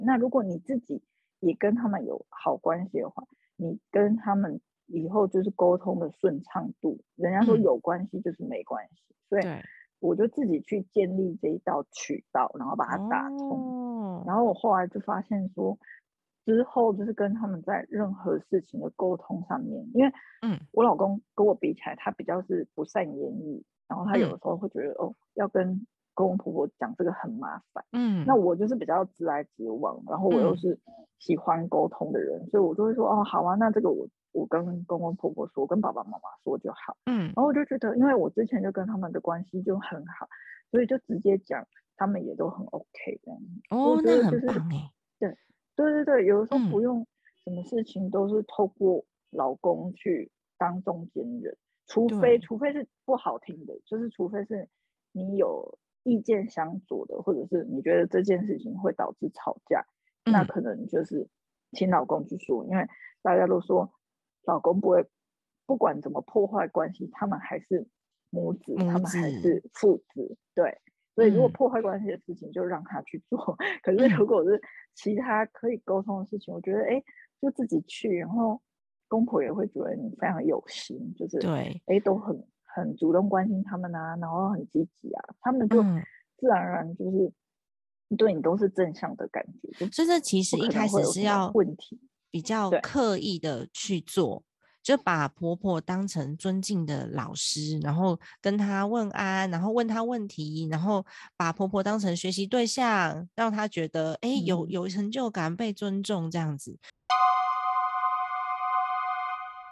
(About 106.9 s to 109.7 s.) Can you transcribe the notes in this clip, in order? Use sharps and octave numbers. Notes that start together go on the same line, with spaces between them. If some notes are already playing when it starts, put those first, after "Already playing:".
F#5 C6 D6 D#6